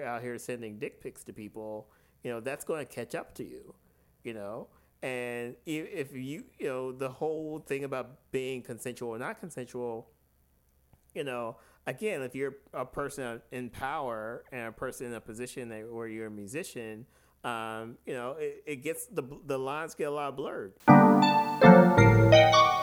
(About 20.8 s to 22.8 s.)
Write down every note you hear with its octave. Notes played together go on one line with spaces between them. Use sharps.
D3 G3 A#3 B3 D4
A5
F3 F#3 A#3 A4 C5
G1 A2 A#4 C7
D#5 F#5 G5
F#5 C#6 D6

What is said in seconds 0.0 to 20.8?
out here sending dick pics to people, you know, that's going to catch up to you, you know? And if you, you know, the whole thing about being consensual or not consensual, you know, again, if you're a person in power and a person in a position where you're a musician, um, you know, it, it, gets the the lines get a lot blurred.